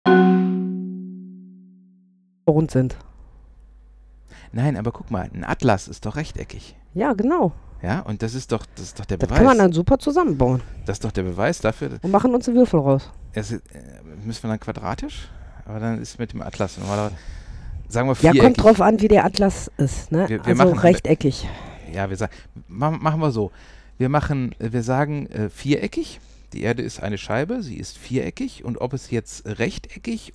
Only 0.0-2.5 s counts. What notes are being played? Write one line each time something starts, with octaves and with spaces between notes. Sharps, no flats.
F#3 C4 F#4